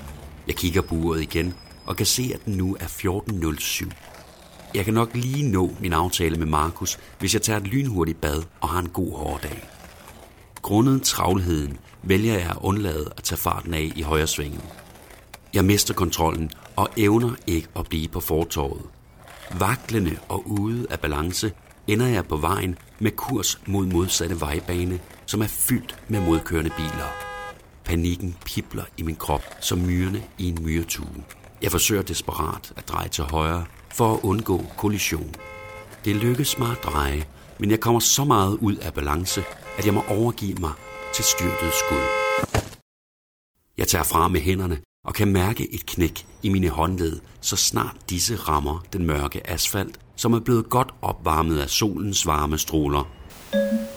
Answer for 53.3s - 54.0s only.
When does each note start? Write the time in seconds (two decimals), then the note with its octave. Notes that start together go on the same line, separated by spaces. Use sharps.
53.53 G#3 C#5
53.71 A3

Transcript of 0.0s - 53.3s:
Jeg kigger på uret igen og kan se, at den nu er 14.07. Jeg kan nok lige nå min aftale med Markus, hvis jeg tager et lynhurtigt bad og har en god hårdag. Grundet travlheden vælger jeg at undlade at tage farten af i højresvingen. Jeg mister kontrollen og evner ikke at blive på fortorvet. Vaklende og ude af balance ender jeg på vejen med kurs mod modsatte vejbane, som er fyldt med modkørende biler. Panikken pipler i min krop som myrene i en myretue. Jeg forsøger desperat at dreje til højre, for at undgå kollision. Det lykkes mig at dreje, men jeg kommer så meget ud af balance, at jeg må overgive mig til styrtet skud. Jeg tager fra med hænderne og kan mærke et knæk i mine håndled, så snart disse rammer den mørke asfalt, som er blevet godt opvarmet af solens varme stråler.